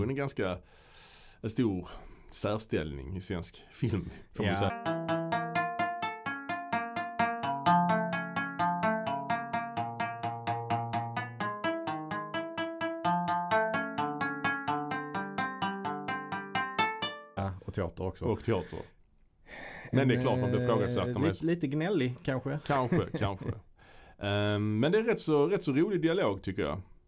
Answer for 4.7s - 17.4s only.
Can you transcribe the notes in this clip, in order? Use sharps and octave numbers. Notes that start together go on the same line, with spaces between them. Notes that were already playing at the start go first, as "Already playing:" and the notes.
Already playing: G3 A#3
E3
E3
A#3
F4
F4
A4
C#4
F4
A#3
F4
A#3
C#3
F3
A3
C#4
C#4
F3
A3
C#3
A#3
A#3
A#2
A#3
A#2
A#2
A#2
A#2
B3
G#3
E4
D#3
G#3
E4
E4
E4
F3
F3
A3
C#4
D3
C#4
C#4
D3
C4
G3
C4
G3
D3
C4
G3
C4
A4
D5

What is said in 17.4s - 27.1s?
ja, och teater också. Och teater. Men det är klart man blir Eh, ifrågasatt är lite, lite gnällig kanske. Kanske, kanske. Ehm, men det är rätt så, rätt så rolig dialog tycker jag.